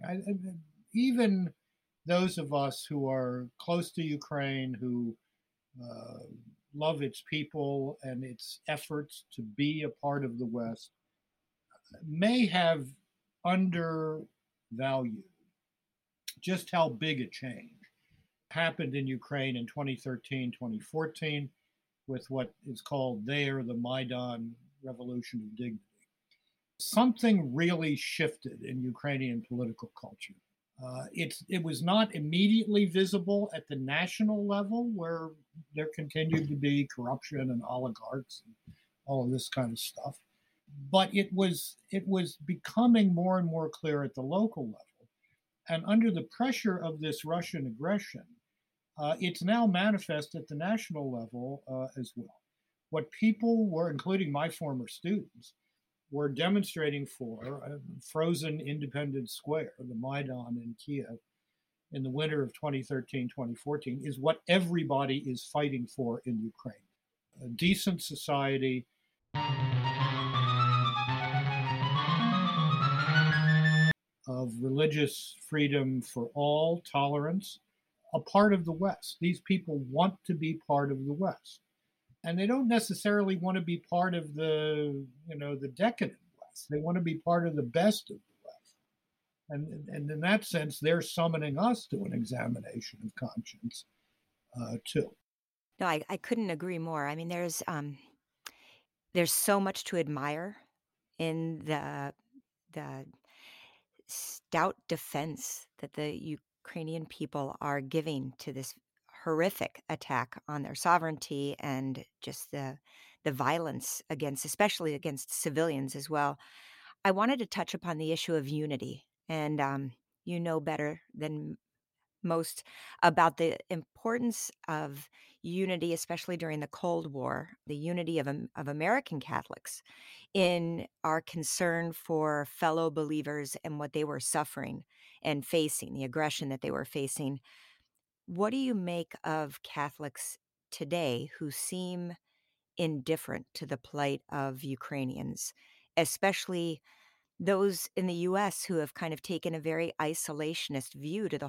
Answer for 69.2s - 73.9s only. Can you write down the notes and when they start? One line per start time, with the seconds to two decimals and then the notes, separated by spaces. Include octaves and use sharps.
69.35 D3 A#5
69.47 C3
69.59 C3
69.72 B2
69.84 C3 A#5
69.97 C#3 C6
70.08 C3
70.17 C#6
70.21 C3
70.34 B2 D6
70.46 D#6
70.58 E6
70.71 D#6
70.84 D6
70.96 G#5
71.08 C3 A5
71.20 F#5
71.23 C3
71.33 C#3 F#5
71.45 C#3 G#5
71.58 C3
71.66 A#5
71.70 C3
71.82 C#3 B5
71.95 D3 C#6
72.07 E3 C6
72.19 A#3 C#6
72.32 F#3 D#6
72.45 F3 D6
72.56 D#3 C#6
72.69 C3 D#6
72.81 C#3 E6
72.97 D3 F6
73.06 D#3
73.14 F#6
73.31 D#3 G#6
73.47 A6
73.64 A6